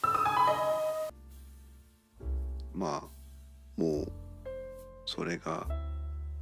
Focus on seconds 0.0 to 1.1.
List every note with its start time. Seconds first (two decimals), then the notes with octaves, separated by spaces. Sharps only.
0.04 E6
0.15 D#6
0.26 G#5
0.37 B5
0.47 D#5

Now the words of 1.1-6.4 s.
まあもうそれが